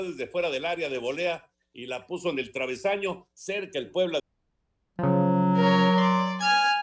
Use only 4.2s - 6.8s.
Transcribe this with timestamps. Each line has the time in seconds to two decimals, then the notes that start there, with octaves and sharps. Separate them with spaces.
4.99 C#3 F3 F#3
5.56 A#4 C#5
5.98 D5 C6
6.41 G#5 F6 G#6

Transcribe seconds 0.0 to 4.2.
desde fuera del área de volea y la puso en el travesaño, cerca el Puebla